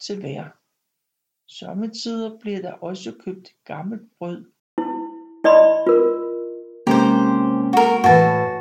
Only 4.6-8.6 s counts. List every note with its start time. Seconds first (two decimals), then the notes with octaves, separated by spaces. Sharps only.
4.78 E4
5.44 E4 D5 D#5 B5 C6
5.87 F4 A#4
6.87 C3 G#3 A#3 C#4 G4 C5 A#5
7.73 F#4 A#4
8.04 A2 E3 F#4 A5